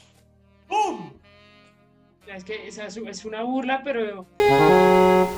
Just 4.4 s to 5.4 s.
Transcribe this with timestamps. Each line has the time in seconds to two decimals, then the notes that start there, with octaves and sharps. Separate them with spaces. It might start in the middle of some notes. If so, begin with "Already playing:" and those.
Already playing: G#4
4.49 C#3
4.58 D#3
4.68 F#3